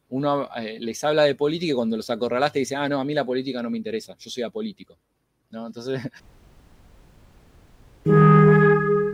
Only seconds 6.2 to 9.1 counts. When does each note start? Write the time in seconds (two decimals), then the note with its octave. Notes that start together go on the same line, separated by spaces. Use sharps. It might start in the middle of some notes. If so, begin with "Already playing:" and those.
8.06 D#3 G3 G#4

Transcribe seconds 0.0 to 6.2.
uno eh, les habla de política y cuando los acorralaste dice, ah, no, a mí la política no me interesa, yo soy apolítico. ¿No? Entonces,